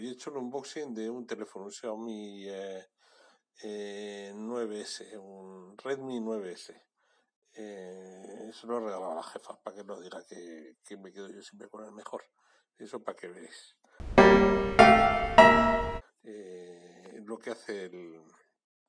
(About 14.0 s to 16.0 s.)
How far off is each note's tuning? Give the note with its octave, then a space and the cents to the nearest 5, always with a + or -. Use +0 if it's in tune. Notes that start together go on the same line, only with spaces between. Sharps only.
G3 +0 A#3 +0 C#5 -15
A3 +0 G4 -20 F5 +0
A#3 +0 E5 +0 A#5 +35